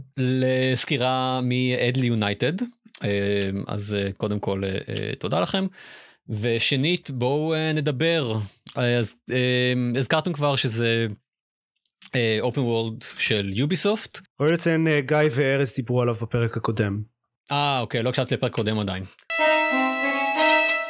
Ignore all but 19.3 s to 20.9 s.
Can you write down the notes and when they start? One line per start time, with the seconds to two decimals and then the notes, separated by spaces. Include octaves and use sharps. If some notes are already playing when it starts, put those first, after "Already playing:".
Already playing: E5
19.39 D#4
19.71 C4
20.03 C#4
20.36 D#4 E5